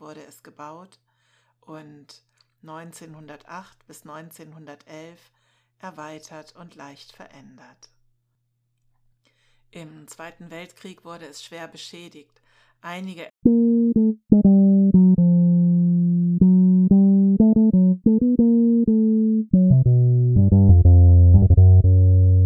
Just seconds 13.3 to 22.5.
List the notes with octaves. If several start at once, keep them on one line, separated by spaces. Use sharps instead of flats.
A#3
A3
G#3
G3
F#3
F3
F#3
G3
A3
A3
F#3
A3
B3
A#3
A3
F#3
C3
B2
G2
G2
F2
F2
G2
F#2
F2
F#2
F#2